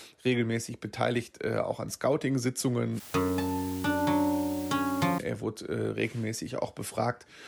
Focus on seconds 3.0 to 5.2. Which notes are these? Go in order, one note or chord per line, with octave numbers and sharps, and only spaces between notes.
F#2
A5
D4
F#3
C#4
F3